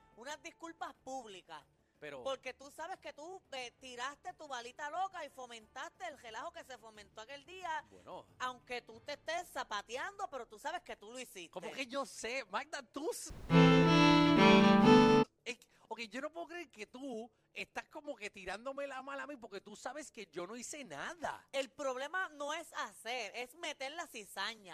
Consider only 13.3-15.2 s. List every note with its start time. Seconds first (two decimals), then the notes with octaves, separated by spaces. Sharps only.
13.50 E3 C4 A4
13.85 D4 E4
14.37 G3 A3
14.80 D3 B3 A4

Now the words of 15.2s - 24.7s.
es- ok, yo no puedo creer que tú estás como que tirándome la mala a mí porque tú sabes que yo no hice nada. El problema no es hacer, es meter la cizaña.